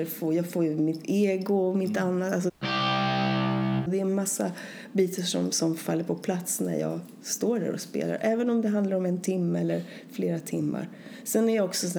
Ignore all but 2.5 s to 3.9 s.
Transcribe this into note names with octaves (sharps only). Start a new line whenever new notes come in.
C2 G4